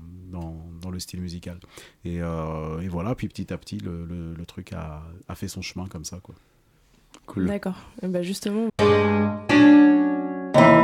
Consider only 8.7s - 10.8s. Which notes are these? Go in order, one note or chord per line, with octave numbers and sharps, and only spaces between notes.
G2 G#3 D4
F#3 C#4 D4
D#2 E3